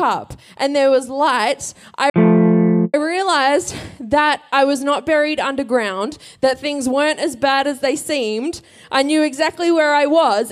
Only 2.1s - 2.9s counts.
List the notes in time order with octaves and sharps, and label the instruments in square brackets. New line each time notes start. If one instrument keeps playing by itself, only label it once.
[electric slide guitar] F3 A3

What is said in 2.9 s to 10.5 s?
realized that I was not buried underground, that things weren't as bad as they seemed. I knew exactly where I was